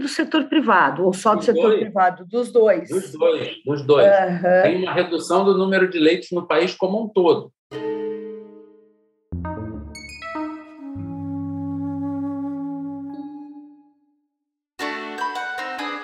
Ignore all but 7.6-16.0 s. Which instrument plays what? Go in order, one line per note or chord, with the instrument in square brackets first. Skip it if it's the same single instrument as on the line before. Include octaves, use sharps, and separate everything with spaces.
[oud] G#3 D#4 A4
[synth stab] F2
D#4
A2
D2
C#7
D#7
E5
D#4
[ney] C#4
[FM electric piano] G2 E3
D4 G#5
[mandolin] A3 D4 F#4
B5 G6
F#5
C4 D#4
D4 G#4 B4 D#6